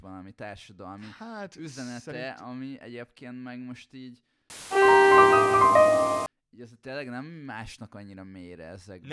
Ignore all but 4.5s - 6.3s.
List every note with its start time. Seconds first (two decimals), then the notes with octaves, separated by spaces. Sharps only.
4.73 G4
4.82 C6
4.88 A#5
5.11 C6
5.18 D6
5.32 D#6
5.54 D6
5.61 C6
5.75 D#5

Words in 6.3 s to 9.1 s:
így az tényleg nem másnak annyira mélyre ezekbe.